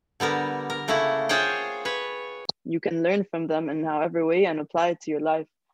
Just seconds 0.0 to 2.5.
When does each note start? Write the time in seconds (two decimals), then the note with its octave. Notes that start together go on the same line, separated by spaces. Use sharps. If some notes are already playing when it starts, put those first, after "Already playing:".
0.20 D3 G3 B3 A#4
0.70 A#4
0.88 C#3 A3 A#3 E4 F#5
1.29 F4 G#4 C5 C#5 F#5 G5
1.85 B4 C#5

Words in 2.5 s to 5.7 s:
you can learn from them in however way and apply it to your life.